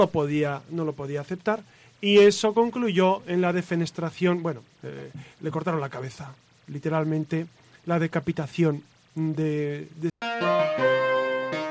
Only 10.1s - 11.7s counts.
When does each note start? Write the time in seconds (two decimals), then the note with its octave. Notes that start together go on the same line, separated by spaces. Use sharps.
10.22 A#3 A#4
10.40 F3 F4 D#5
10.59 D#3 D#4
10.78 C3 C4 C5
11.52 D#3 D#4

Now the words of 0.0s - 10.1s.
lo podía, no lo podía aceptar y eso concluyó en la defenestración, bueno, eh, le cortaron la cabeza, literalmente la decapitación de, de,